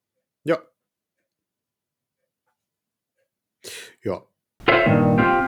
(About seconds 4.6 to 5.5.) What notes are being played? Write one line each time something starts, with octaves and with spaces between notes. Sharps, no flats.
F4 A4 C5 C#5 E5
G2 A#2 D#3
C4 F4 G4